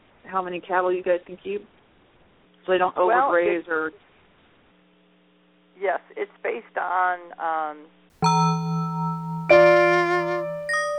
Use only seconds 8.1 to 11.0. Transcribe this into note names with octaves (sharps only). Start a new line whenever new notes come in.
E3 A#5 E6
F4 D5 D7
D#6 A#6